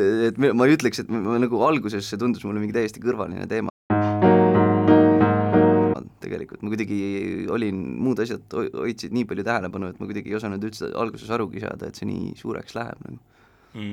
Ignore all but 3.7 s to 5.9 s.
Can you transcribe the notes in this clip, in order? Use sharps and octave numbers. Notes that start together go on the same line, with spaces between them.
G#2
F#3 A#3 D#4
G#2
F#3 A#3 D#4
G#2
F#3 A#3 D#4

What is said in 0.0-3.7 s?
et ma ei ütleks, et ma nagu alguses see tundus mulle mingi täiesti kõrvaline teema,